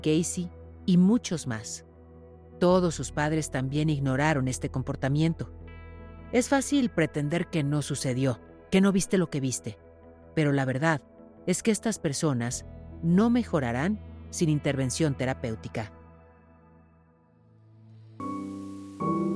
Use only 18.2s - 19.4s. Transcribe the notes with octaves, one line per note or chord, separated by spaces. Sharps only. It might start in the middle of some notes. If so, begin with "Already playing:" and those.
Already playing: G2 G3 C4 C#6
F2 E3 G3 A#3 C#6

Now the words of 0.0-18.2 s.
Gacy y muchos más. Todos sus padres también ignoraron este comportamiento. Es fácil pretender que no sucedió, que no viste lo que viste, pero la verdad es que estas personas no mejorarán sin intervención terapéutica.